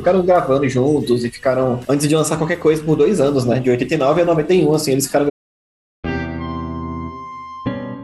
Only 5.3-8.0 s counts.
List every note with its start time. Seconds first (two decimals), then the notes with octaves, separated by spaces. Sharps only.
6.04 E2 C3 G4
6.39 C6
7.66 B2 G3 C#4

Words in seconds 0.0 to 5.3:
ficaram gravando juntos e ficaram. Antes de lançar qualquer coisa por dois anos, né? De 89 a 91, assim, eles ficaram